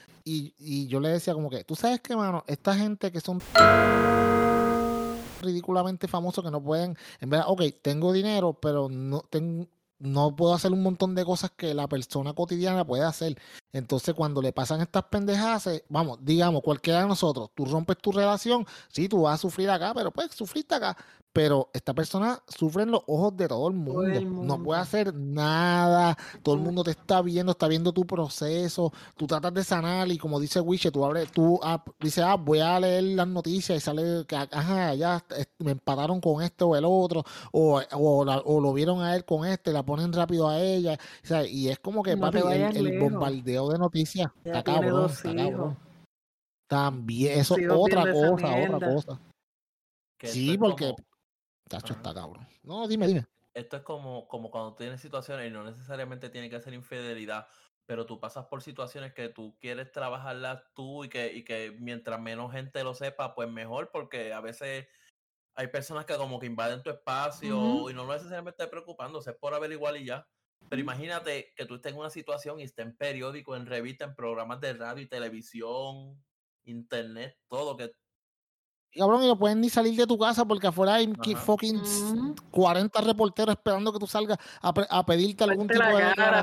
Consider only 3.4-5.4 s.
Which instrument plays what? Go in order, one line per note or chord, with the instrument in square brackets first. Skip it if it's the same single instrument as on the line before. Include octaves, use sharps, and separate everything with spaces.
[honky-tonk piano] G1 F6 [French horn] A#3 [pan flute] G#4 [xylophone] E5 E6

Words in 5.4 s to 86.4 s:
ridículamente famosos que no pueden, en verdad, ok, tengo dinero, pero no tengo... No puedo hacer un montón de cosas que la persona cotidiana puede hacer. Entonces, cuando le pasan estas pendejadas, eh, vamos, digamos, cualquiera de nosotros, tú rompes tu relación, sí, tú vas a sufrir acá, pero pues sufriste acá. Pero esta persona sufre en los ojos de todo el mundo. el No puede hacer nada. Todo el mundo te está viendo, está viendo tu proceso. Tú tratas de sanar y como dice Wiche, tú abres, tú ah, dices, ah, voy a leer las noticias y sale que, ajá, ya me empataron con este o el otro, o, o, la- o lo vieron a él con este, la ponen rápido a ella. O sea, y es como que, No papi, el, lejos. Bombardeo de noticias está tiene cabrón, dos está hijos. cabrón. También, eso Sigo otra cosa, otra cosa. Que Sí, es porque, como- tacho, está cabrón. No, dime, dime. esto es como, como cuando tienes situaciones y no necesariamente tiene que ser infidelidad, pero tú pasas por situaciones que tú quieres trabajarlas tú y que, y que mientras menos gente lo sepa, pues mejor, porque a veces hay personas que como que invaden tu espacio y no necesariamente preocupándose, es por averiguar y ya. Pero imagínate que tú estés en una situación y estés en periódico, en revista, en programas de radio y televisión, internet, todo que Cabrón, y no pueden ni salir de tu casa porque afuera hay Ajá. fucking Ujú. 40 reporteros esperando que tú salgas a, a pedirte algún Ponte tipo de la cara